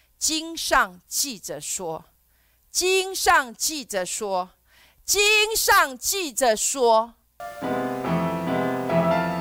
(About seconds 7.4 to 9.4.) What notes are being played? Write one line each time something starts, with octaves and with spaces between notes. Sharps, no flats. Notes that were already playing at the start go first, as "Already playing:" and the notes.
Already playing: D5 F5
C3 G#3 B3
F2 E3 A3
C3 G#3 B3
F2 E3 A3 E5 G#5
F5 A5